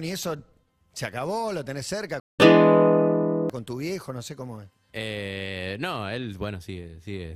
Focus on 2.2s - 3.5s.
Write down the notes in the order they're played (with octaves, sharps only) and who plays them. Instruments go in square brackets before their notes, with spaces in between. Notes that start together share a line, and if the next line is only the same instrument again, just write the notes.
[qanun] E3 G#3 B3 D4